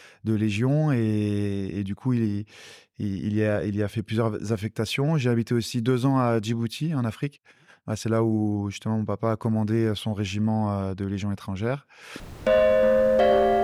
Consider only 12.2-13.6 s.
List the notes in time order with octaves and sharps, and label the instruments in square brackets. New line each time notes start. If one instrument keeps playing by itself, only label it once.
[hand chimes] A3 C5 D#5
A3
G4 D5 F5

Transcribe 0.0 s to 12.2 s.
de Légion et, et, du coup il, il, y a, il y a fait plusieurs affectations. J'ai habité aussi deux ans à Djibouti en Afrique. Ah, c'est là où justement mon papa a commandé son régiment euh, de Légion étrangère.